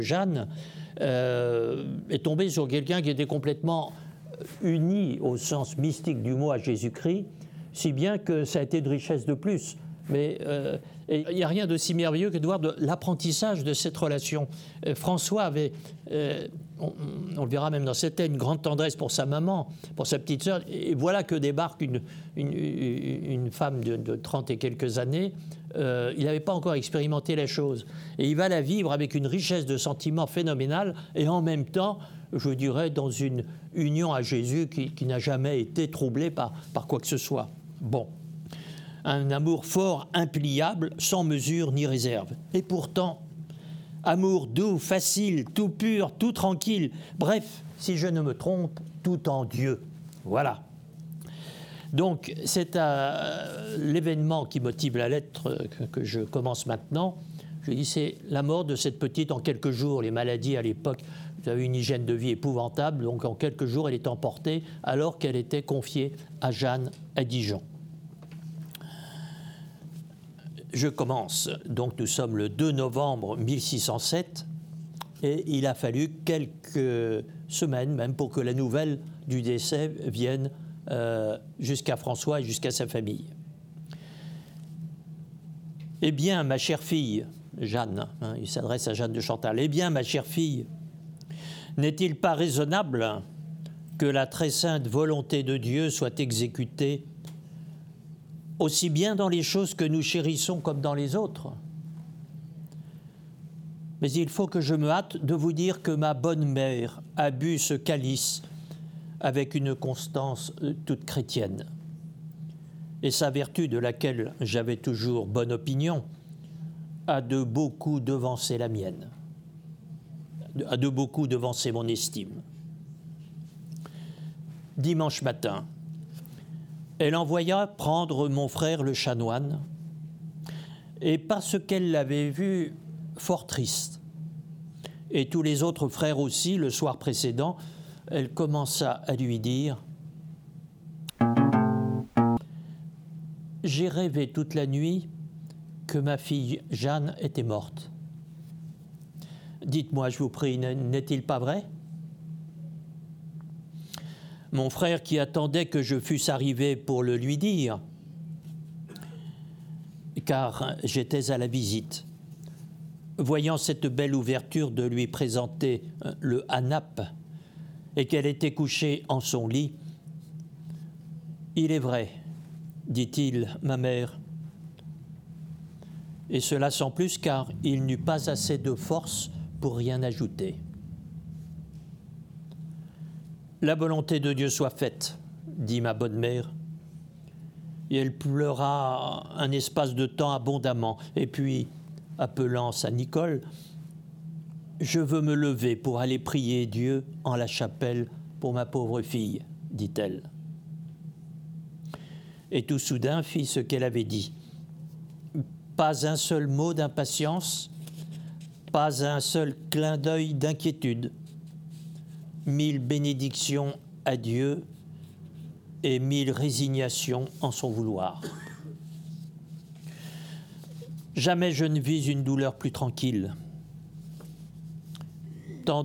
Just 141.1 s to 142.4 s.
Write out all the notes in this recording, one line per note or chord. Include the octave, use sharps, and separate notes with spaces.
A#2
A#2 C#3
A2 C3
A#2